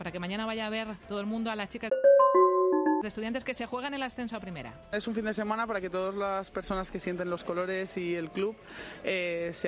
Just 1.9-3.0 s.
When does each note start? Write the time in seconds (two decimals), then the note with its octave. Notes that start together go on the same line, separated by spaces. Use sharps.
1.91 C5
2.04 C#5
2.19 C6
2.35 F#4
2.72 D#4
2.86 D#4